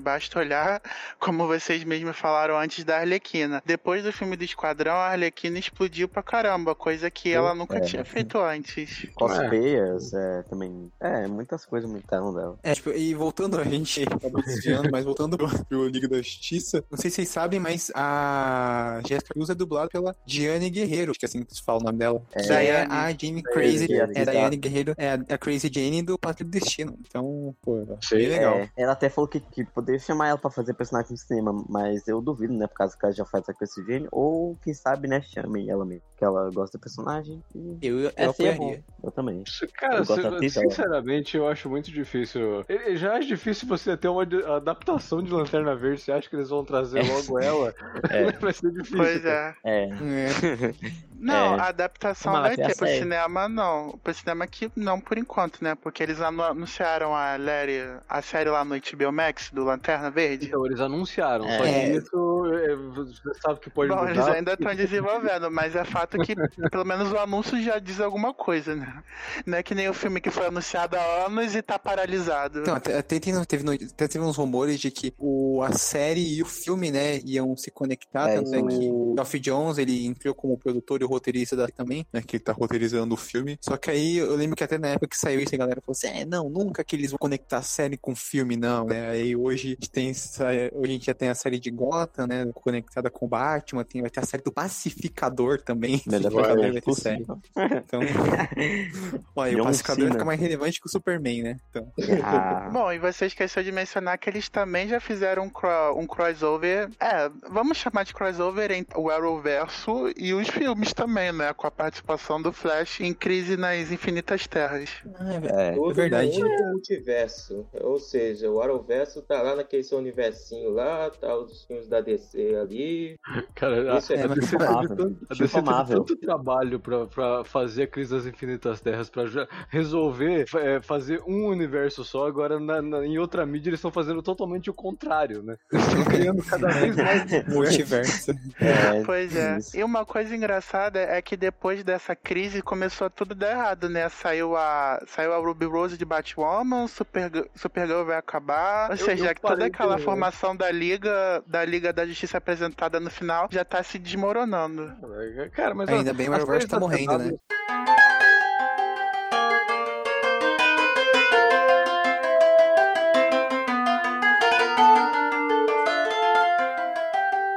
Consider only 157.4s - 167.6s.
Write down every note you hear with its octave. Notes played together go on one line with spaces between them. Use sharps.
G#4
B3
C4 A5
G#5
G4 G5
G4 G#5
G4
C4
G4
G4
G4
A#3 G#5
G#4
A#3 D5
A#3
A#3 C#5
A#3 C5
D#4 C5
D#4 B4
C4 B4
C4 C5
C4 B4
F4 A#4
C4 C5
F4
F4
C4
E4
E4
E4
G4
E4
C4
C4
C4
B3
F4
B3
G#4
F4 A#4
B4
B3 A#4
B3 A4
D4 A#4
D4
D4
A4
D4
F4 E5
A4
F5
F4
F5
F4
C4
E4
E4
G4
G4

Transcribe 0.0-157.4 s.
Basta olhar, como vocês mesmos falaram antes, da Arlequina. Depois do filme do Esquadrão, a Arlequina explodiu pra caramba, coisa que ela nunca É. tinha feito antes. Cosplayers, é, também. É, muitas coisas aumentaram dela. É, tipo, e voltando, a gente acabou desviando, mas voltando pro, pro Liga da Justiça, não sei se vocês sabem, mas a Jessica Cruz é dublada pela Diane Guerreiro, acho que é assim que se fala o nome dela. É. é a Jane Crazy, Crazy, é a exato. Diane Guerreiro, é a, a Crazy Jane do Pátrio do Destino. Então, pô, eu achei Sim, legal. É, ela até falou que, que poderia chamar ela pra fazer personagem no cinema, mas eu duvido, né? Por causa que ela já faz a Chrissy Jane, ou quem sabe, né, chame ela mesmo. Que ela gosta do personagem e Eu, é, bom. Eu também. Cara, Eu gosto sin- da atriz, ela. sinceramente, eu acho muito difícil. Já é difícil você ter uma adaptação de Lanterna Verde. Você acha que eles vão trazer logo ela? É. Vai ser difícil. Pois é. É. É. Não, É. a adaptação vai ter pro cinema, não. Pro cinema aqui, não, por enquanto, né? Porque eles anu- anunciaram a, Larry, a série lá no HBO Max, do Lanterna Verde. Então, eles anunciaram. Só É. que isso, é, você sabe que pode Bom, mudar. eles ainda estão desenvolvendo, mas é fato que pelo menos o anúncio já diz alguma coisa, né? Não é que nem o filme que foi anunciado há anos e tá paralisado. Então, até, até teve, até teve uns rumores de que o, a série e o filme, né, iam se conectar, É, tanto é que o Geoff Jones, ele entrou como produtor e roteirista da também, né, que tá roteirizando o filme. Só que aí, eu lembro que até na época que saiu isso, a galera falou assim, é, não, nunca que eles vão conectar a série com o filme, não, né, aí hoje a gente tem, hoje a gente já tem a série de Gotham, né, conectada com o Batman, tem, vai ter a série do Pacificador também. Melhor vai ter série. possível. Então, olha, o Pacificador Cena. fica mais relevante que o Superman, né, então. Ah, Bom, e você esqueceu de mencionar que eles também já fizeram um, cro- um crossover. É, vamos chamar de crossover entre o Arrowverso e os filmes também, né? Com a participação do Flash em Crise nas Infinitas Terras. É, Tudo verdade. no único multiverso. Ou seja, o Arrowverso tá lá naquele seu universinho lá, tá os filmes da DC ali. Cara, a, Isso é a mas DC tipo Marvel. teve- a Tipo DC teve Marvel. tanto trabalho pra, pra fazer a Crise das Infinitas Terras, pra resolver é, fazer um universo só, agora na- na- em outra mídia eles estão fazendo totalmente o contrário, né? Eles estão criando cada vez mais Multiverso. É, Pois é. isso. E uma coisa engraçada é que depois dessa crise começou a tudo dar errado, né? Saiu a, saiu a Ruby Rose de Batwoman, Super, Supergirl vai acabar. Ou Eu- seja, eu que toda aquela de- formação da Liga, da Liga da Justiça apresentada no final já tá se desmoronando. Cara, mas Ainda ó, bem o as Arrowverse séries tá morrendo, né?